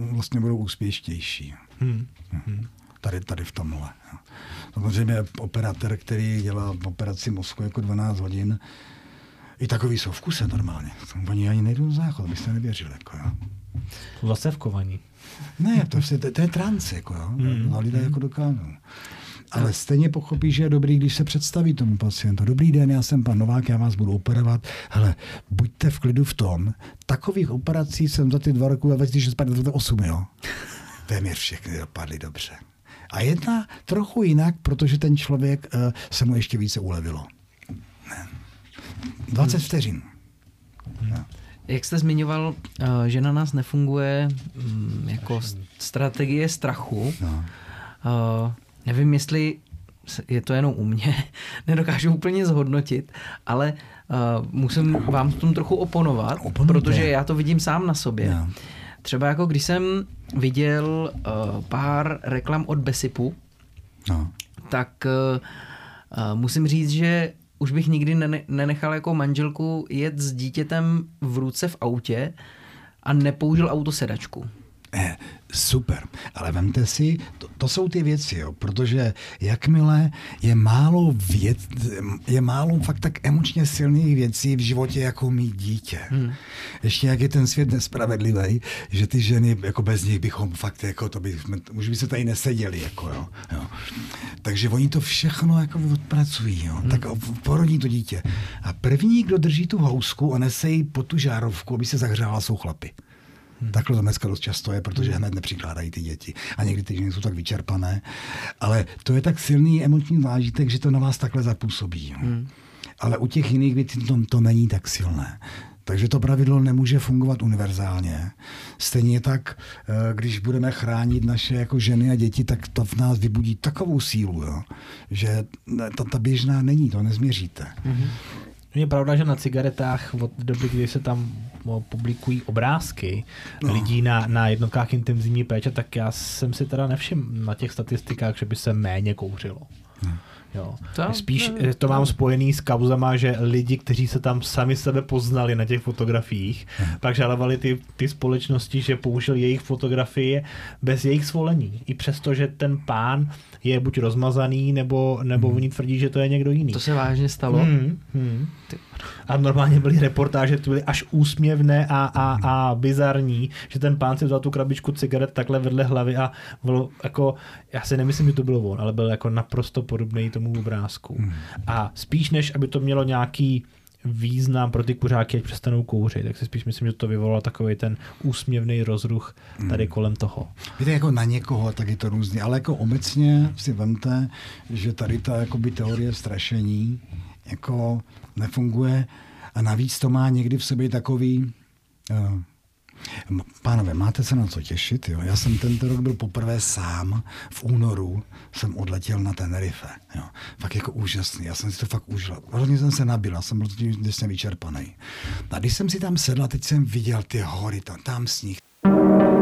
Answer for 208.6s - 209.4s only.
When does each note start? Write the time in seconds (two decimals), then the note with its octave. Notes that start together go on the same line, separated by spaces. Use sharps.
208.84 D3 F#3 G3 A#3 D#4
209.20 G3